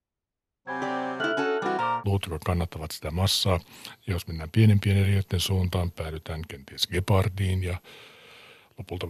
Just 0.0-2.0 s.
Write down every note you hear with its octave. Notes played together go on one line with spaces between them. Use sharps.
C3 F#3 C4 G#5 B5 G#6
G4 D5
A3 E4 F6 F#6 F#7
C#4 F#4 A4
E3 G3 C4 F#4
A#2 A#4 C5 A#5 D6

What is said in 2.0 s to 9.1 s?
luut, jotka kannattavat sitä massaa. Ja jos mennään pienempien eriöiden suuntaan, päädytään kenties gepardiin ja lopulta